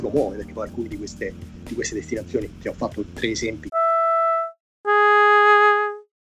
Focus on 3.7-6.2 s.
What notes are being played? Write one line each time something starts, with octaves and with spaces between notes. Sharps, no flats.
E5
G#4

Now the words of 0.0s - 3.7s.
promuove, perché poi alcune di queste, di queste destinazioni, ti ho fatto tre esempi